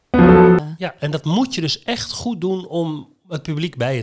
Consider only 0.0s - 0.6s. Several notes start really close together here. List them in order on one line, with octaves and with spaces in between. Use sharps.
B3 F3 F#3 A4